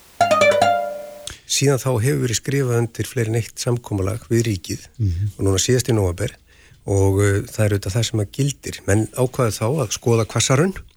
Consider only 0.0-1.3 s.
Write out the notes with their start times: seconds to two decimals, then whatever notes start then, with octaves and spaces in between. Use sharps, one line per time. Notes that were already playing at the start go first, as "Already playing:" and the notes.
0.21 F5
0.31 D#5
0.41 D5
0.51 B4
0.62 F5